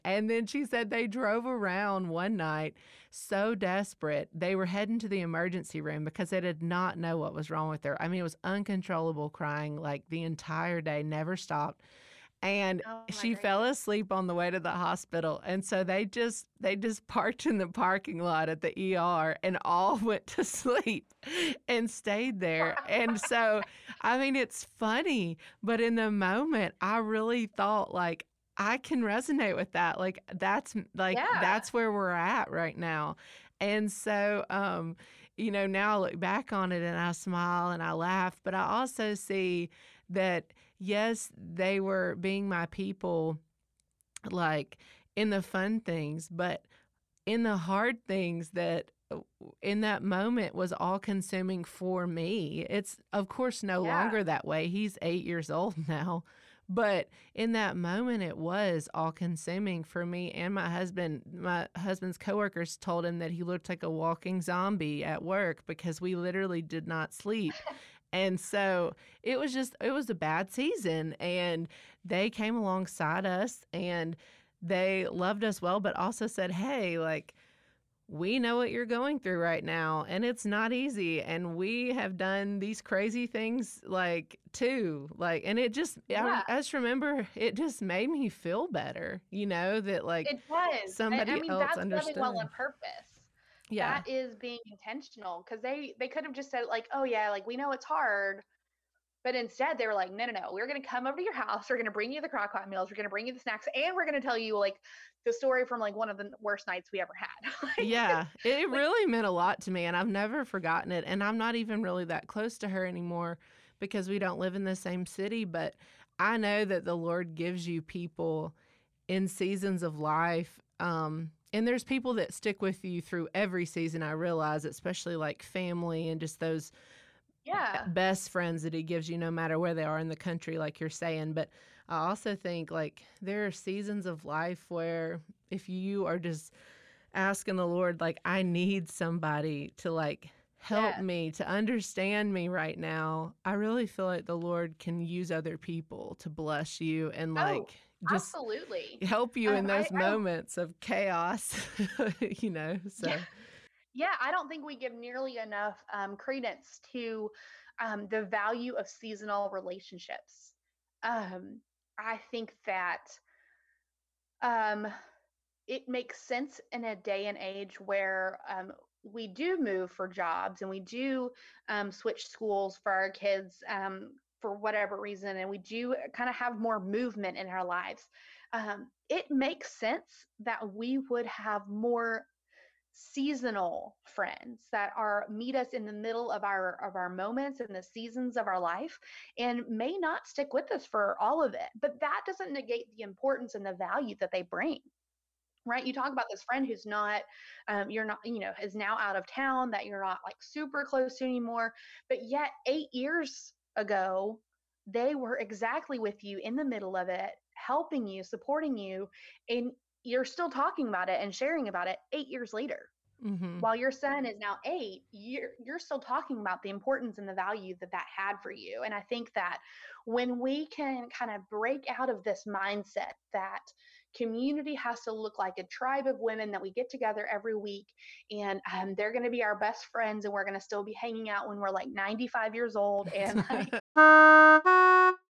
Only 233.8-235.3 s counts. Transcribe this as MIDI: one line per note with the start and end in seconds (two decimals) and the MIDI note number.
233.97 234.56 63
234.66 235.09 66